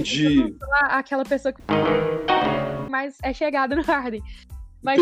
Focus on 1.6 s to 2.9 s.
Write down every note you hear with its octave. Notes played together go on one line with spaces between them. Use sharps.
G#2 D#3 D#5
D#3 E3
D#4 F#4 D#5 F#5 G5
D2 C#3